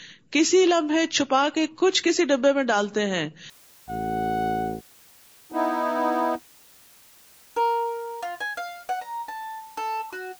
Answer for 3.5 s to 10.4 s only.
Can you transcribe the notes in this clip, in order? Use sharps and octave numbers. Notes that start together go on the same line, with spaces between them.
A1 F#5
B3 D#4 E4
A#4
F4
G#5
F5
F#5
A#5
A5
A4
F#4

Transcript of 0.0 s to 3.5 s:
کسی لمحے چھپا کے کچھ کسی ڈبے میں ڈالتے ہیں،